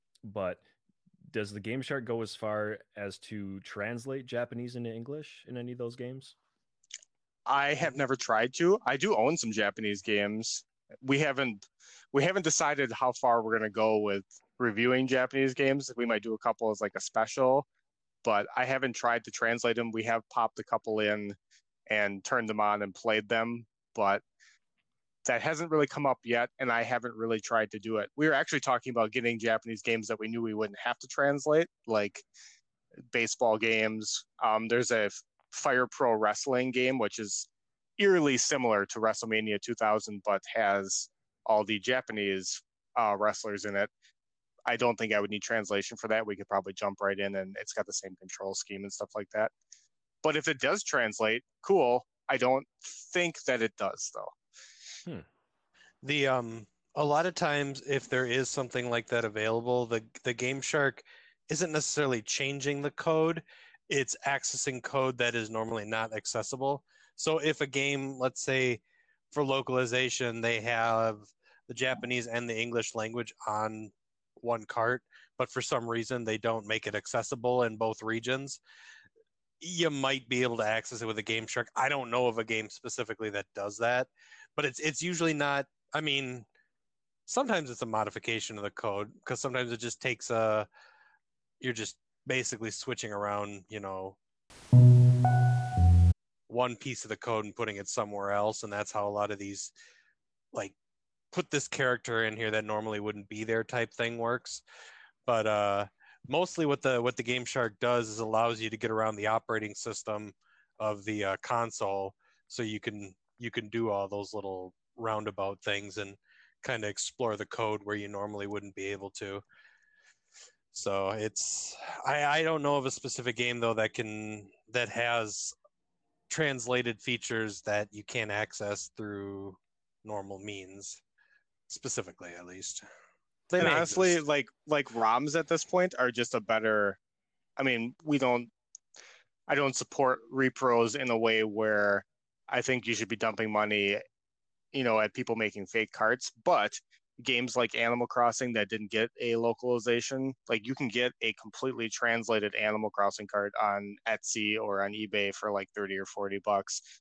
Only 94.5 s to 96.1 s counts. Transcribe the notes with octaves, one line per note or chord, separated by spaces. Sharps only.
B2
F#5
F2